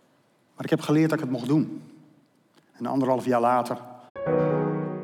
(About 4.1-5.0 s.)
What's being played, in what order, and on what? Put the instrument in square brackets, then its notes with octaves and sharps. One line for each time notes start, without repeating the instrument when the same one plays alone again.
[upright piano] C#5
[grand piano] D#3 F#3 B3 F#4 [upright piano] B4
[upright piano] A#4
G#4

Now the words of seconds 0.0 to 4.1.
Maar ik heb geleerd dat ik het mocht doen. En anderhalf jaar later